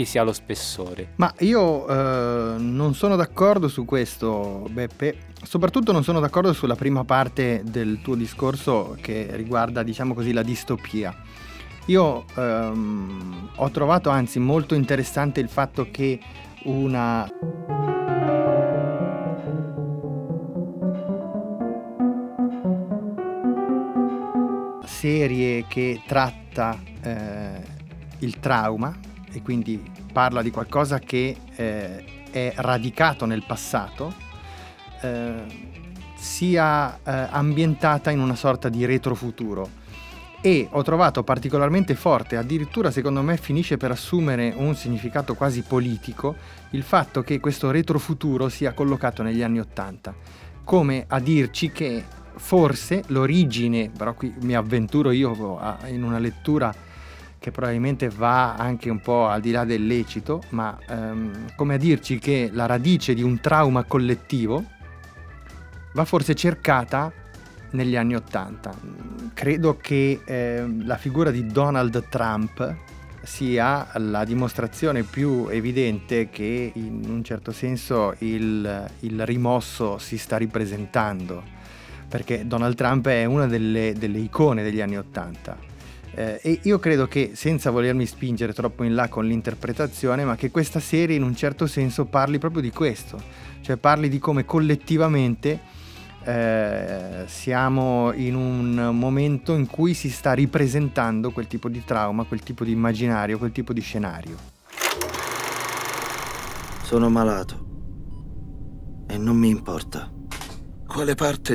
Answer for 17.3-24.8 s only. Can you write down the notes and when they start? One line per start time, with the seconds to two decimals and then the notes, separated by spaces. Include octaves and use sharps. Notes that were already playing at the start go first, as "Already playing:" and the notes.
Already playing: F4 F#4
17.42 E3
17.69 D3 G#4
17.88 F#4
18.08 C#3 F4
18.22 D#4
18.27 D4
18.47 C#3 C#4
18.73 D3
19.00 F3
19.26 E3
19.47 D3
19.52 D#3
19.77 D3
20.03 D3 C4
20.30 E3
20.44 C#4
20.55 F3
20.82 F#3 D4
21.09 G3
21.21 E4
21.34 G#3
21.60 A#3 F4
22.00 B3
22.39 B3
22.64 F#3
22.91 G#3
23.18 F#4
23.44 B3
23.56 G4
23.69 C4
23.96 B3 G4
24.21 G#4
24.35 B3
24.48 G4